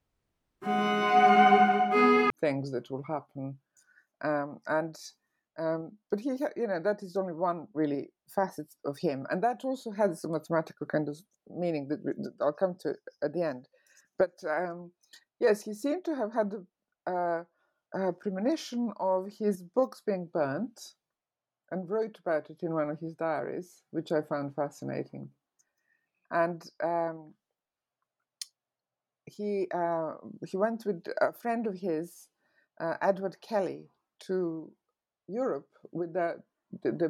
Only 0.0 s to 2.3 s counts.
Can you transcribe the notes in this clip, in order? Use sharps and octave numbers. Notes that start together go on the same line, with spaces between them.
G#3 F#5
B3 G#4